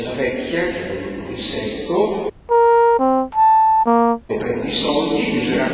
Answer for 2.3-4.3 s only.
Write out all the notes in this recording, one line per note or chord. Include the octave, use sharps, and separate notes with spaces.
A#4
C4
A5
A#3